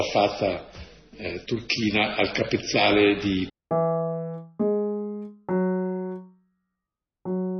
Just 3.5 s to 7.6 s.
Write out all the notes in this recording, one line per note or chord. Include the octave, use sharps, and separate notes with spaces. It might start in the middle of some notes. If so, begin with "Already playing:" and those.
E3
G#3
F#3
F#3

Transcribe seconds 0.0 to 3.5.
fata eh, turchina al capezzale di